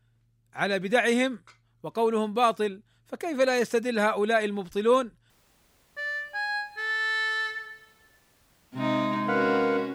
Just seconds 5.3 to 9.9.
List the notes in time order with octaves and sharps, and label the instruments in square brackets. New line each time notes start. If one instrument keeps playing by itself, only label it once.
[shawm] D5
G#5
A4
[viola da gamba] C3 D#4 [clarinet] G#3
[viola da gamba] C#4 F#4 [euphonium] A#4 [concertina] B4 F5 F#5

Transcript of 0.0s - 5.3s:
على بدعهم وقولهم باطل فكيف لا يستدل هؤلاء المبطلون